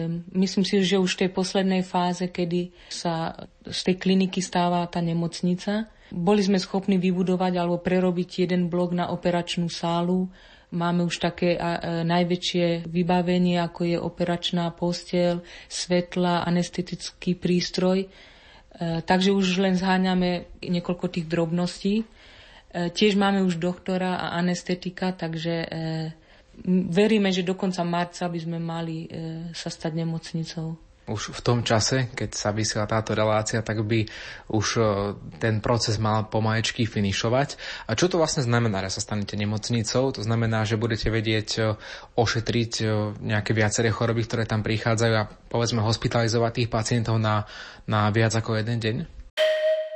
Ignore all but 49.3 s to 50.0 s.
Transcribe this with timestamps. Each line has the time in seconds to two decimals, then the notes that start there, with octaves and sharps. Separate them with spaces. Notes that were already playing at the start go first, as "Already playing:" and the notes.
49.38 D#5